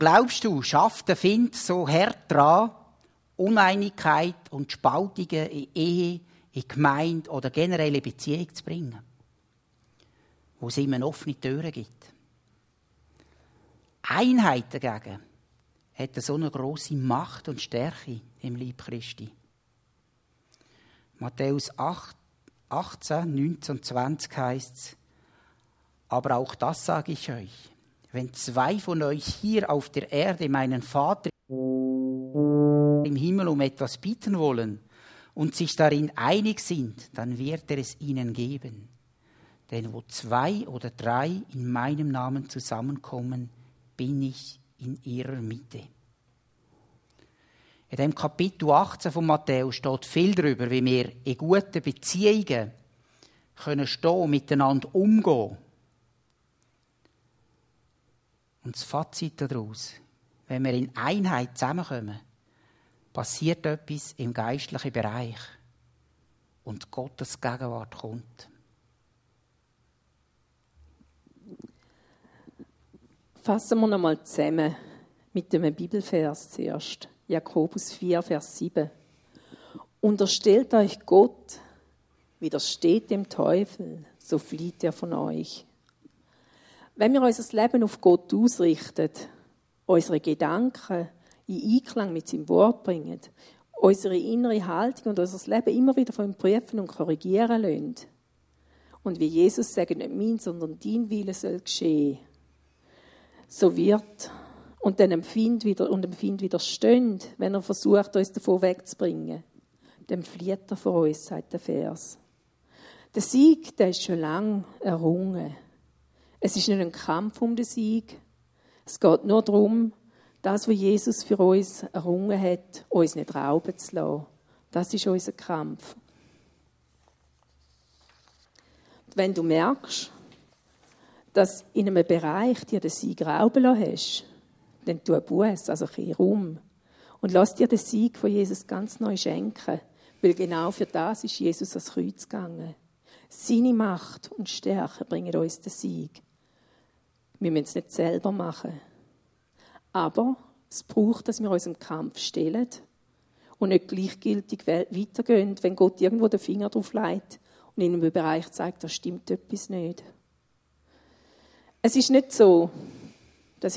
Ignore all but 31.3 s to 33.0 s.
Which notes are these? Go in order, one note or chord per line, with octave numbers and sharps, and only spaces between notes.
C3
D3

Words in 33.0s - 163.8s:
im Himmel um etwas bitten wollen und sich darin einig sind, dann wird er es ihnen geben. Denn wo zwei oder drei in meinem Namen zusammenkommen, bin ich in ihrer Mitte. In dem Kapitel 18 von Matthäus steht viel darüber, wie wir in guten Beziehungen können stehen, miteinander umgehen. Und das Fazit daraus, wenn wir in Einheit zusammenkommen, passiert etwas im geistlichen Bereich und Gottes Gegenwart kommt. Fassen wir nochmal zusammen mit dem Bibelvers zuerst. Jakobus 4, Vers 7. Unterstellt euch Gott, widersteht dem Teufel, so flieht er von euch. Wenn wir unser Leben auf Gott ausrichten, unsere Gedanken in Einklang mit seinem Wort bringen, unsere innere Haltung und unser Leben immer wieder von ihm prüfen und korrigieren lassen, und wie Jesus sagt, nicht mein, sondern dein Wille soll geschehen, so wird und dann empfind wieder, und empfind widerstehen, wenn er versucht, uns davon wegzubringen, dann flieht er vor uns, sagt der Vers. Der Sieg, der ist schon lang errungen. Es ist nicht ein Kampf um den Sieg. Es geht nur darum, das, was Jesus für uns errungen hat, uns nicht rauben zu lassen. Das ist unser Kampf. Wenn du merkst, dass in einem Bereich dir den Sieg rauben lassen hast, dann tu Buß, also kehr um. Und lass dir den Sieg von Jesus ganz neu schenken. Weil genau für das ist Jesus ans Kreuz gegangen. Seine Macht und Stärke bringen uns den Sieg. Wir müssen es nicht selber machen. Aber es braucht, dass wir uns im Kampf stellen und nicht gleichgültig weitergehen, wenn Gott irgendwo den Finger drauf legt und in einem Bereich zeigt, da stimmt etwas nicht. Es ist nicht so, dass